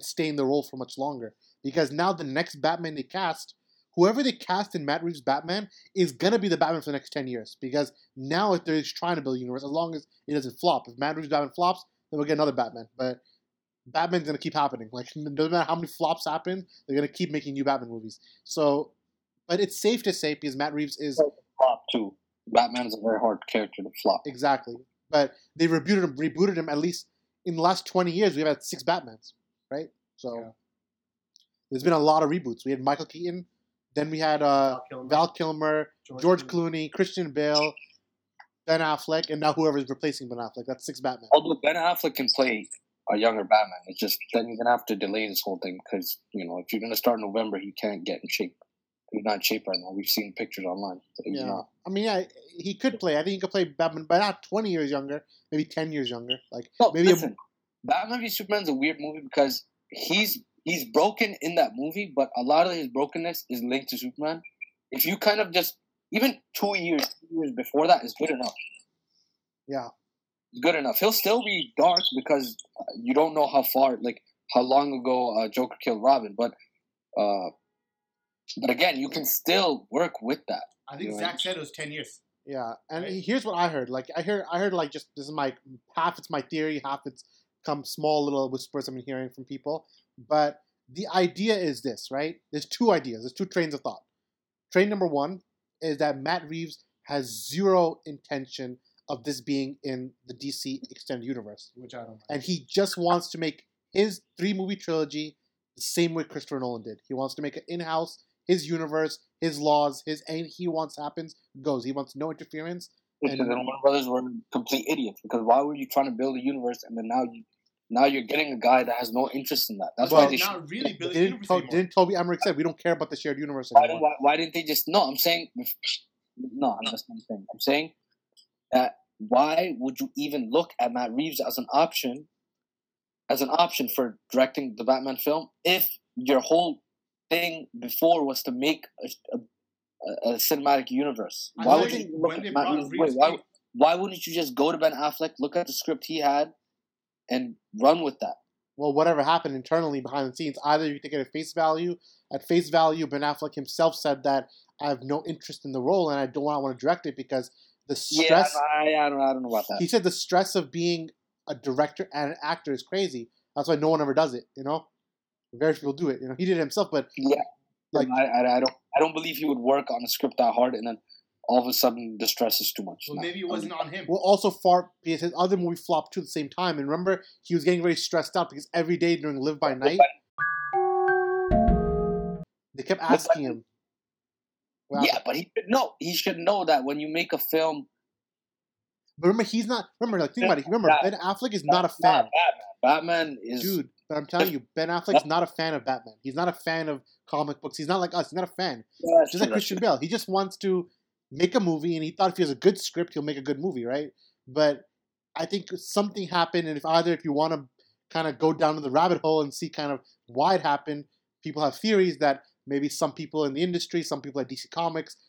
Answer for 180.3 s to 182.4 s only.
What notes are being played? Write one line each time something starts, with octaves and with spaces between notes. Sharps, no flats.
D6 F#6 G#6
F#4 G5
G6
A3 D#5 F5
D#3 F3 G#4